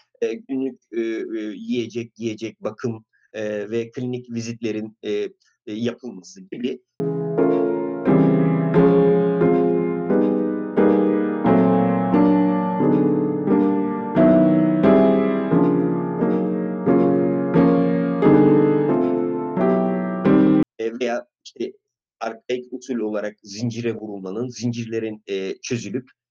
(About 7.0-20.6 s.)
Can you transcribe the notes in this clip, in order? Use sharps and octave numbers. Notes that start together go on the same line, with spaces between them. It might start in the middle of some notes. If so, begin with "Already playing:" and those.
Already playing: C#3 E3 G#3
A3 C#4 F4 A#4
C#3 E3 G3 C4
F3 G#3 C#4
F3 G#3 C4 F4
G3 B3 D#4 G#4 B4
G3 A#3 D#4 G#4 B4
A#2 F#3 A3 C4
F#3 A#3 D4
D3 F#3 B3 D#4 G#4
G3 A#3 D4
D#3 F#3 B3 E4
G3 C4 E4 G#4
C#3 F3 A#3 D4 F4
F#3 A#3 D#4 G#4
C#3 F#3 A#3 C#4 F4
F3 A#3 C#4
D3 G3 B3 D#4 G#4
A3 C4 F4 A4
F#3 B3 E4 G4
D#3 G3 C4